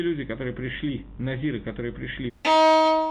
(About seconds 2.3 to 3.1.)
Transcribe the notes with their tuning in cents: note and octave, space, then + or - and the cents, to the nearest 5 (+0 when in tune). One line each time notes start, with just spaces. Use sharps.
D#4 +30